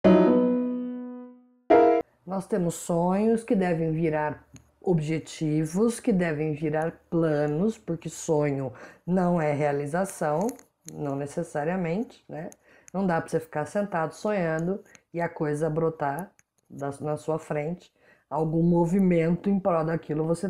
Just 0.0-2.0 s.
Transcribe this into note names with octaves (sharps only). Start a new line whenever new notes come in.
F3 F#3 D#4 E4
B3
E4 G#4 A#4 F5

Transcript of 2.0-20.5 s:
nós temos sonhos que devem virar objetivos, que devem virar planos, porque sonho não é realização, não necessariamente, né? Não dá para você ficar sentado sonhando e a coisa brotar na sua frente. Algum movimento em prol daquilo você